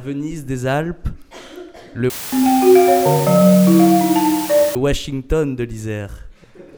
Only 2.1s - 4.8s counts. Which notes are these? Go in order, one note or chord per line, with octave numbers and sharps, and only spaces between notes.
C4
G5
F#4
F5
C#5
D3
F#3
E4
F5
D#4
A5
D5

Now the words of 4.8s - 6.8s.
Washington de l'Isère.